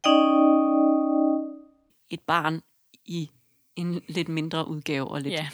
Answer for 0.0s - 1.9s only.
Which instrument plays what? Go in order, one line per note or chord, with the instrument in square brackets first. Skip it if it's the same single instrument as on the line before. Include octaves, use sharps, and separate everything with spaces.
[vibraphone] C#4 D#4 D5 D#5 G5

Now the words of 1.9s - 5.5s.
et barn i en lidt mindre udgave og lidt, Ja.